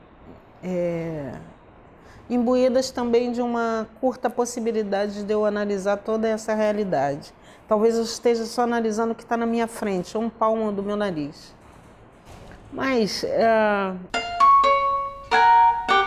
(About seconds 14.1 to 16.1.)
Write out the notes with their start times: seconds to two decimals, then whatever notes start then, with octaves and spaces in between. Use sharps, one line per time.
14.14 F5
14.40 C#6
14.64 C#5
15.31 A#4 F#5 G#5 A#5
15.89 G4 F#5